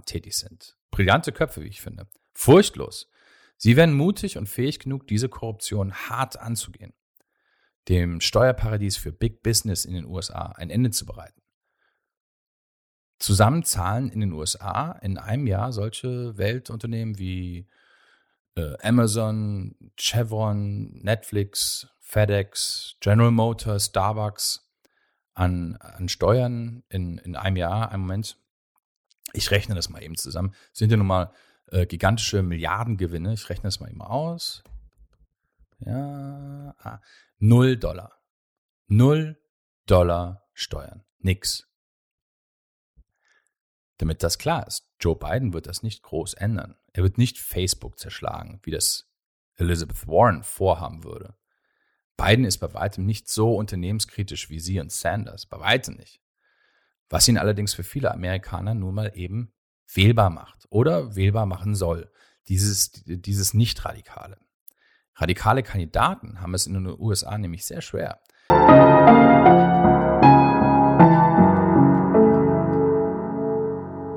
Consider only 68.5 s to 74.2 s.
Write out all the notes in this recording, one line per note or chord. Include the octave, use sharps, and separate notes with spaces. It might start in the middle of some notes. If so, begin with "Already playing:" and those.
Already playing: D2 F3 A5 A#5
C#3 D#5
A#3 F5
F3 F#5
C#2
C#3 G#5
C#2
E3 A5
F#2
C#3
A3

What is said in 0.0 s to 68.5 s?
tätig sind. Brillante Köpfe, wie ich finde. Furchtlos. Sie wären mutig und fähig genug, diese Korruption hart anzugehen. Dem Steuerparadies für Big Business in den USA ein Ende zu bereiten. Zusammen zahlen in den USA in einem Jahr solche Weltunternehmen wie äh, Amazon, Chevron, Netflix, FedEx, General Motors, Starbucks an, an Steuern in, in einem Jahr, einen Moment, ich rechne das mal eben zusammen, sind ja nun mal äh, gigantische Milliardengewinne, ich rechne das mal eben aus. Ja, ah, null Dollar. Null Dollar Steuern. Nix. Damit das klar ist, Joe Biden wird das nicht groß ändern. Er wird nicht Facebook zerschlagen, wie das Elizabeth Warren vorhaben würde. Biden ist bei weitem nicht so unternehmenskritisch wie sie und Sanders, bei weitem nicht. Was ihn allerdings für viele Amerikaner nun mal eben wählbar macht oder wählbar machen soll. Dieses, dieses Nicht-Radikale. Radikale Kandidaten haben es in den USA nämlich sehr schwer.